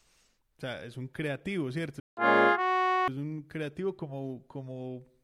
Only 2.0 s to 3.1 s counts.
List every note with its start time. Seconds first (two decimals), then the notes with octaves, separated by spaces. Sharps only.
2.18 A#2 G#3 C#4 F4 G#4
2.58 F#4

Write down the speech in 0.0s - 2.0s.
O sea, es un creativo, ¿cierto?